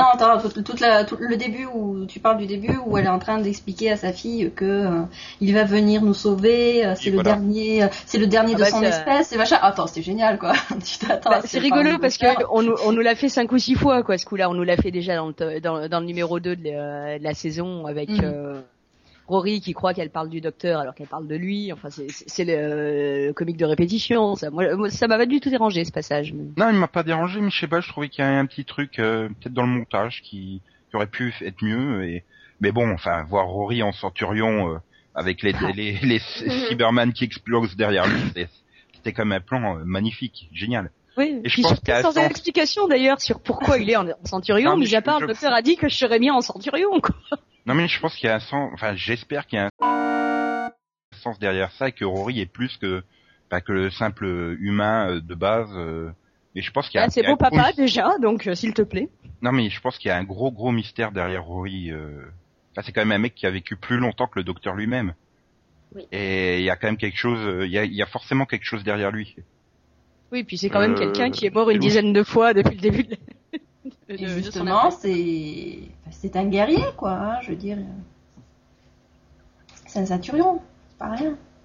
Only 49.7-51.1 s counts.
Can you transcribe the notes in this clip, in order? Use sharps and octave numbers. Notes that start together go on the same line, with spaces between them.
A#3 D4 A#4 F#5 B5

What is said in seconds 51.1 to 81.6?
sens derrière ça et que Rory est plus que, pas que le simple humain euh, de base. euh, Et je pense qu'il y a. Ah, c'est beau un gros papa déjà donc euh, s'il te plaît. Non, mais je pense qu'il y a un gros gros mystère derrière Rory. euh. Enfin, c'est quand même un mec qui a vécu plus longtemps que le docteur lui-même. Oui. Et il y a quand même quelque chose, euh, il y a, il y a forcément quelque chose derrière lui. Oui puis c'est quand même Euh, quelqu'un qui est mort une dizaine de fois depuis le début de, de- justement, c'est, c'est un guerrier quoi. hein, je veux dire, c'est un centurion, c'est pas rien.